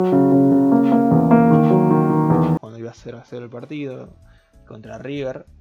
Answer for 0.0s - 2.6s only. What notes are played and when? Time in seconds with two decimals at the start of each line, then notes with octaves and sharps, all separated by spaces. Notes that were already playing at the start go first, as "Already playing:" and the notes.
Already playing: F#3
0.12 C#3
0.32 C#3
0.52 C#3
0.72 A#3
0.92 A#3
1.11 E2
1.31 A#3
1.51 D#3
1.70 F#3
1.90 D#3
2.10 D#3
2.30 E2